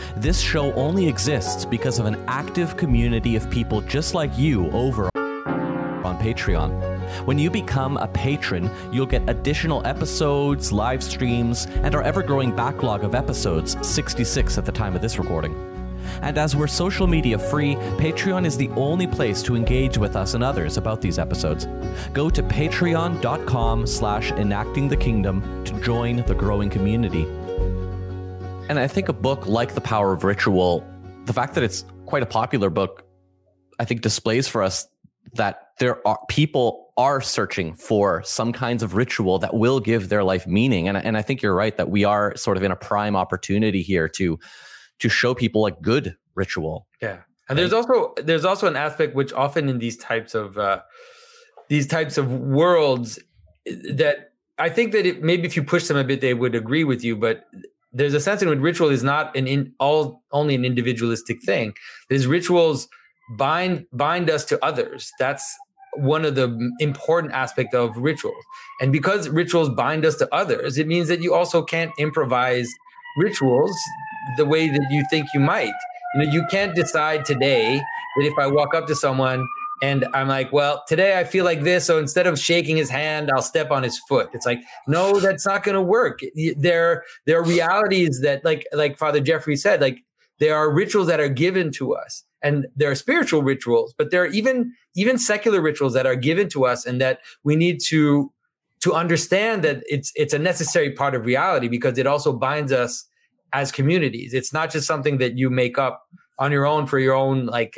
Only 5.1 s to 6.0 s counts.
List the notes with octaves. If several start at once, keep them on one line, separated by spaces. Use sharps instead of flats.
C#4 A4 D6 F6
D#2 C#3 F3 C4 D4